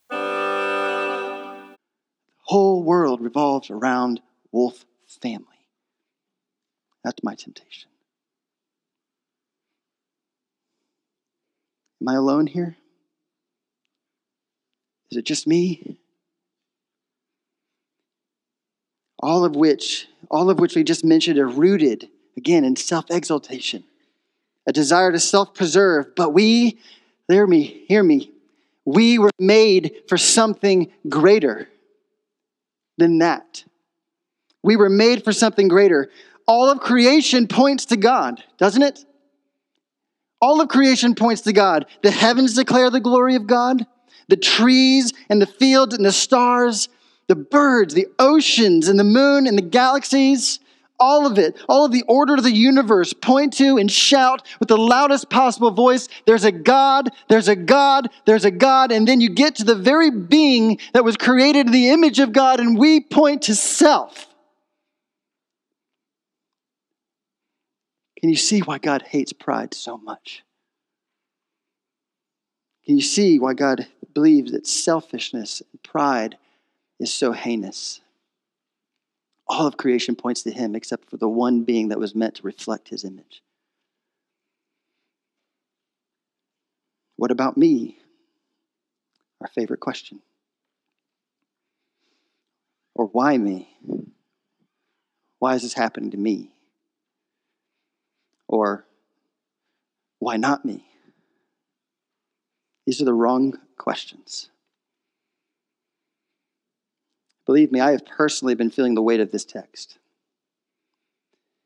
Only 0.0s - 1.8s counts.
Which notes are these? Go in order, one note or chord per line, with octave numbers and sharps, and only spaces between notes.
G3 B3 C4 D4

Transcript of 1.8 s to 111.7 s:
The whole world revolves around Wolf family. That's my temptation. Am I alone here? Is it just me? All of which, all of which we just mentioned are rooted again in self-exaltation, a desire to self-preserve. But we, hear me, hear me, we were made for something greater than that. We were made for something greater. All of creation points to God, doesn't it? All of creation points to God. The heavens declare the glory of God. The trees and the fields and the stars, the birds, the oceans and the moon and the galaxies, all of it, all of the order of the universe point to and shout with the loudest possible voice there's a God, there's a God, there's a God. And then you get to the very being that was created in the image of God, and we point to self. Can you see why God hates pride so much? Can you see why God believes that selfishness and pride is so heinous? All of creation points to Him except for the one being that was meant to reflect His image. What about me? Our favorite question. Or why me? Why is this happening to me? Or why not me? These are the wrong questions. Believe me, I have personally been feeling the weight of this text.